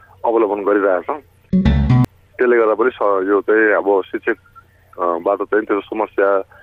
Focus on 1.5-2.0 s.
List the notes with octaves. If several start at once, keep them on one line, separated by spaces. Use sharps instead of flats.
F#3
C#2 A3
B2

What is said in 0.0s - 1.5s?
अवलम्बन गरिरहेछौँ